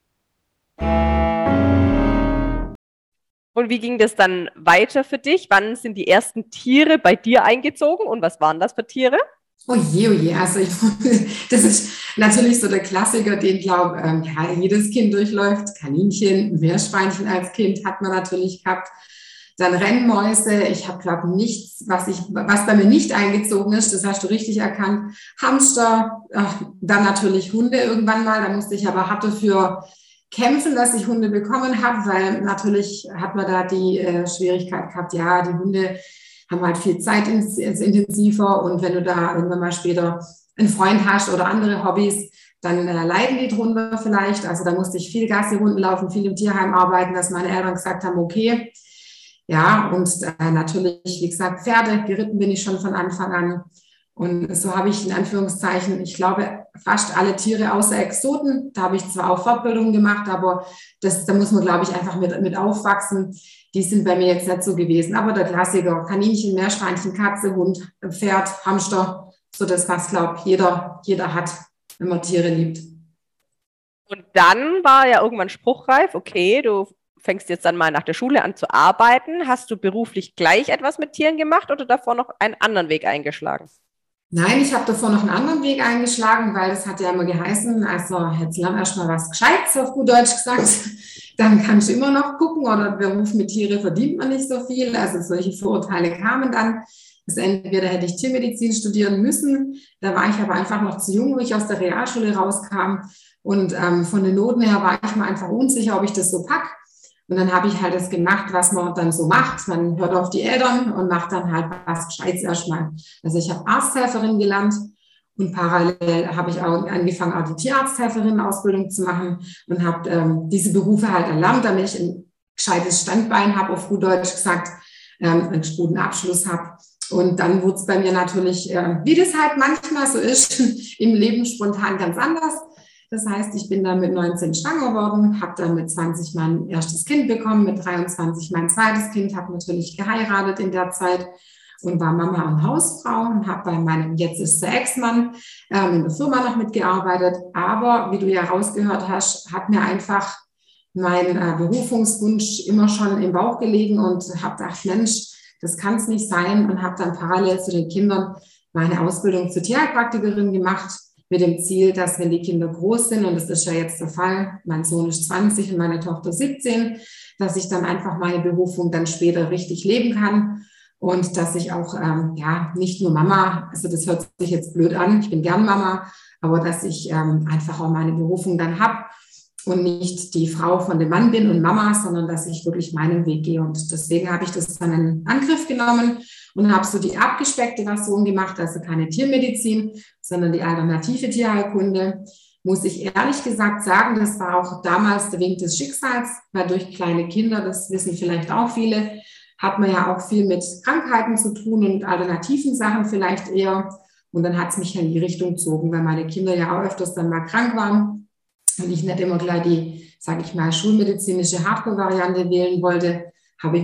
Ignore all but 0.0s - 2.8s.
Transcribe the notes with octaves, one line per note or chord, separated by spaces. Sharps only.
D2 E3 A3
F#2 A#2 G3 G#3 C#4
E1 D#4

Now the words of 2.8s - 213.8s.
Und wie ging das dann weiter für dich? Wann sind die ersten Tiere bei dir eingezogen und was waren das für Tiere? Oh je, oh je, also ich, das ist natürlich so der Klassiker, den glaube ähm, ja, jedes Kind durchläuft. Kaninchen, Meerschweinchen als Kind hat man natürlich gehabt. Dann Rennmäuse. Ich habe glaube nichts, was ich, was bei mir nicht eingezogen ist. Das hast du richtig erkannt. Hamster. Ach, dann natürlich Hunde irgendwann mal. Da musste ich aber hart dafür kämpfen, dass ich Hunde bekommen habe, weil natürlich hat man da die äh, Schwierigkeit gehabt, ja, die Hunde haben halt viel Zeit intensiver und wenn du da irgendwann mal später einen Freund hast oder andere Hobbys, dann äh, leiden die drunter vielleicht. Also da musste ich viel Gassi-Runden laufen, viel im Tierheim arbeiten, dass meine Eltern gesagt haben, okay. Ja, und äh, natürlich, wie gesagt, Pferde, geritten bin ich schon von Anfang an. Und so habe ich in Anführungszeichen, ich glaube, fast alle Tiere außer Exoten. Da habe ich zwar auch Fortbildungen gemacht, aber das, da muss man, glaube ich, einfach mit, mit aufwachsen. Die sind bei mir jetzt nicht so gewesen. Aber der Klassiker, Kaninchen, Meerschweinchen, Katze, Hund, Pferd, Hamster, so das, was, glaube jeder, jeder hat, wenn man Tiere liebt. Und dann war ja irgendwann spruchreif, okay, du fängst jetzt dann mal nach der Schule an zu arbeiten. Hast du beruflich gleich etwas mit Tieren gemacht oder davor noch einen anderen Weg eingeschlagen? Nein, ich habe davor noch einen anderen Weg eingeschlagen, weil es hat ja immer geheißen, also jetzt lern erstmal was Gescheites, auf gut Deutsch gesagt. Dann kannst du immer noch gucken oder Beruf mit Tiere verdient man nicht so viel. Also solche Vorurteile kamen dann. Das entweder hätte ich Tiermedizin studieren müssen, da war ich aber einfach noch zu jung, wo ich aus der Realschule rauskam. Und ähm, von den Noten her war ich mir einfach unsicher, ob ich das so pack. Und dann habe ich halt das gemacht, was man dann so macht. Man hört auf die Eltern und macht dann halt was Gescheites erstmal. Also ich habe Arzthelferin gelernt und parallel habe ich auch angefangen, auch die Tierarzthelferin-Ausbildung zu machen und habe ähm, diese Berufe halt erlernt, damit ich ein gescheites Standbein habe, auf gut Deutsch gesagt, ähm, einen guten Abschluss habe. Und dann wurde es bei mir natürlich, äh, wie das halt manchmal so ist, im Leben spontan ganz anders. Das heißt, ich bin dann mit 19 schwanger geworden, habe dann mit 20 mein erstes Kind bekommen, mit 23 mein zweites Kind, habe natürlich geheiratet in der Zeit und war Mama und Hausfrau und habe bei meinem jetzt ist der Ex-Mann ähm, in der Firma noch mitgearbeitet. Aber wie du ja rausgehört hast, hat mir einfach mein äh, Berufungswunsch immer schon im Bauch gelegen und habe gedacht, Mensch, das kann es nicht sein und habe dann parallel zu den Kindern meine Ausbildung zur Tierheilpraktikerin gemacht mit dem Ziel, dass wenn die Kinder groß sind, und das ist ja jetzt der Fall, mein Sohn ist 20 und meine Tochter 17, dass ich dann einfach meine Berufung dann später richtig leben kann und dass ich auch, ähm, ja, nicht nur Mama, also das hört sich jetzt blöd an, ich bin gern Mama, aber dass ich ähm, einfach auch meine Berufung dann habe und nicht die Frau von dem Mann bin und Mama, sondern dass ich wirklich meinen Weg gehe. Und deswegen habe ich das dann in Angriff genommen und habe so die abgespeckte Version gemacht, also keine Tiermedizin, sondern die alternative Tierheilkunde. Muss ich ehrlich gesagt sagen, das war auch damals der Wink des Schicksals, weil durch kleine Kinder, das wissen vielleicht auch viele, hat man ja auch viel mit Krankheiten zu tun und alternativen Sachen vielleicht eher. Und dann hat es mich in die Richtung gezogen, weil meine Kinder ja auch öfters dann mal krank waren und ich nicht immer gleich die, sage ich mal, schulmedizinische Hardcore-Variante wählen wollte, habe ich